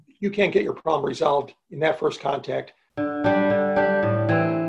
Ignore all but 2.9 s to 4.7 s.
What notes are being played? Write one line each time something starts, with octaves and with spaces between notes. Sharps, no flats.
D3
G3 D4 G4
D3
G3 D4 G4
A2
E3 C4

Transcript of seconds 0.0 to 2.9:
you can't get your problem resolved in that first contact,